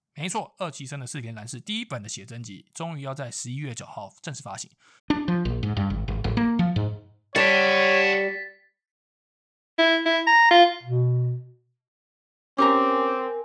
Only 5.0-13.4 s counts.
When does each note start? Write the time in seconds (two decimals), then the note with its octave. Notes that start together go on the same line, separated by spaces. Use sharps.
5.10 D4
5.28 F3
5.45 A#1
5.63 G#2
5.77 G2
5.90 G#1
6.08 G#1
6.24 A1
6.37 A#3
6.59 F3
6.76 G#2
7.36 G3 G4 C#5 F#5 A5 A6 B6
9.78 E4
10.06 E4
10.27 A#5
10.51 F4
10.83 B2
12.58 C4 C#4 G4 A#4 G#5 A#5 D6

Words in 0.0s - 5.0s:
没错，二期生的四田男士第一本的写真集终于要在十一月九号正式发行。